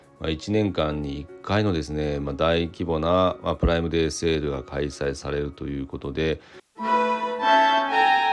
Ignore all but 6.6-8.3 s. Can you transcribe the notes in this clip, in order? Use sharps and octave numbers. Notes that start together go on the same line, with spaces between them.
A3 B4 B5
C#4 E5 A5 G6
A4 G5 G#5 A#5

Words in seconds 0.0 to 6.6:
ま1年間に1回のですね、まあ、大規模な、まあ、プライムデーセールが開催されるということで